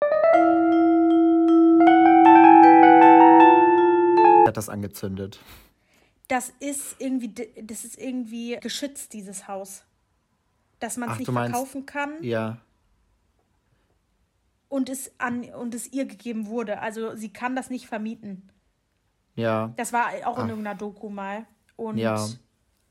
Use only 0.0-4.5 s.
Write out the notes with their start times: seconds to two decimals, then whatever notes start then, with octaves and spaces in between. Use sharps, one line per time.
0.02 D5
0.12 D#5
0.24 E5
0.33 E4 F5
0.72 E4
1.10 E4
1.48 E4
1.80 F5
1.87 E4 F#5
2.06 G5
2.25 E4 A5
2.35 G5
2.44 G#5
2.63 B4 G5
2.83 F#5
3.01 E4 A5
3.20 A#5
3.40 F4 A5
3.78 F4
4.17 A4 A5
4.24 G#5